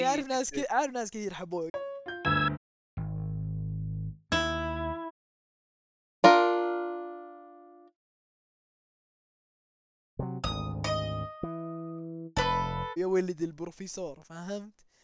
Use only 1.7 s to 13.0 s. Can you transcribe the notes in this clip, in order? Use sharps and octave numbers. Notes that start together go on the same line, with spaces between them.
C#5
F4 G6
G1 D2 E6 G#6
G#1
D#2 E4
D4 F4 A#4
C3 F#3
G#1 D2 D#6
D#5
E3
F1 A4 B4